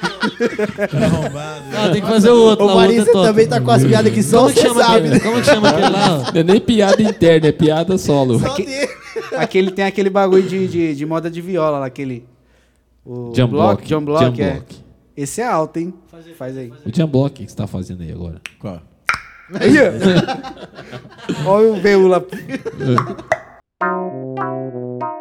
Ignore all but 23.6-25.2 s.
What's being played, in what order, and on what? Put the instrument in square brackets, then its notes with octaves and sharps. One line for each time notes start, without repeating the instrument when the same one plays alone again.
[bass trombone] F#3 [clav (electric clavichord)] D#4 F4
[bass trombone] C3
[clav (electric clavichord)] G4
E4 F#4
[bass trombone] B2
[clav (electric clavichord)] D#4 F4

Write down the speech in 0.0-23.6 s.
Arrombado. Ah, tem que fazer o outro. O é top. também tá com as piadas que só Como que você chama sabe, aquele? né? Como que chama aquele lá? ó? Não é nem piada interna, é piada solo. Só dele. Aquele tem aquele bagulho de, de, de moda de viola lá, aquele. O Jam Block. John Block, Jam é. Block. Esse é alto, hein? Faz aí. O Jam Block, que você tá fazendo aí agora? Qual? Aí, ó. Olha o lá.